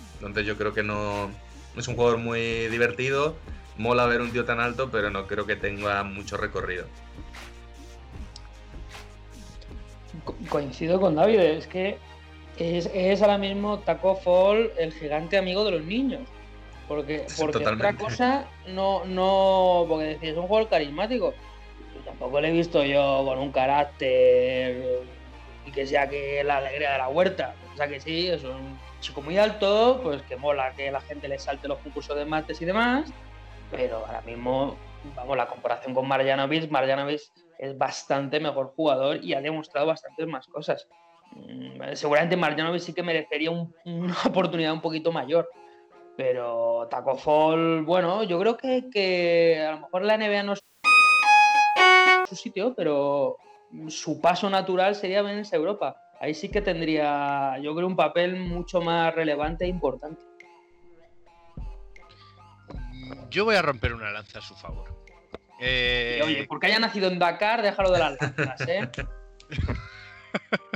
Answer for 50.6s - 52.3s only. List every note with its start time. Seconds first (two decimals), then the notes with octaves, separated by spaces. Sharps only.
50.85 D#6
51.24 G#5
51.76 F#4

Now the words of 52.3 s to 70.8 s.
su sitio, pero su paso natural sería venirse a Europa. Ahí sí que tendría, yo creo, un papel mucho más relevante e importante. Yo voy a romper una lanza a su favor. Eh, Y oye, porque haya nacido en Dakar, déjalo de las lanzas, ¿eh?